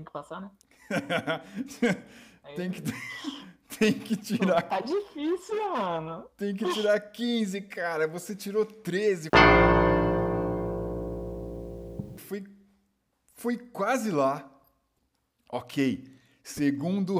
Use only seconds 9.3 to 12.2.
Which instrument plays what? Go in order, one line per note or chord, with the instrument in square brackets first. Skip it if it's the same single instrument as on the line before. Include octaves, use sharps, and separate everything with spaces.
[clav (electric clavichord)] A#1 A2 D#3 D4 C5 F#5